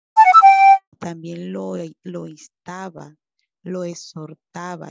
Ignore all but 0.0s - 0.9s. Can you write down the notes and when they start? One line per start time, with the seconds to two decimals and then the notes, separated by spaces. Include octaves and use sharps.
0.16 A5
0.25 F#5
0.34 E6
0.42 G5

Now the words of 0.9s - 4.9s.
también lo, lo instaba, lo exhortaba,